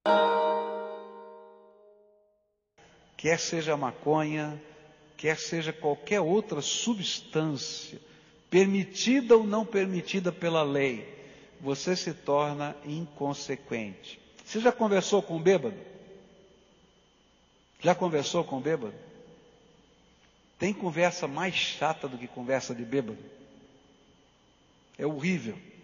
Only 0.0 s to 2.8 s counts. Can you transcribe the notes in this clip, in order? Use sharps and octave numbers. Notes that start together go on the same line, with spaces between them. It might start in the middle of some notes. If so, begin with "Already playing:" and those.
G#3 G4 A#4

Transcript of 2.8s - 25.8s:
quer seja a maconha, quer seja qualquer outra substância, permitida ou não permitida pela lei, você se torna inconsequente. Você já conversou com um bêbado? Já conversou com um bêbado? Tem conversa mais chata do que conversa de bêbado? É horrível,